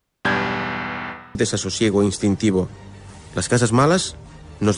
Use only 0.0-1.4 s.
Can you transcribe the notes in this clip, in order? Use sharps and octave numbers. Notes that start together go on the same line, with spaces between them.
B1 E2 G2 G3 G6 G#6